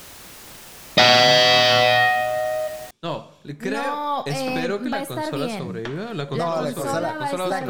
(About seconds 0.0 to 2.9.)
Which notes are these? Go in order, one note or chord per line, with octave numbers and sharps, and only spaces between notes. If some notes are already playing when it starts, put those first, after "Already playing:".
D#5 F#5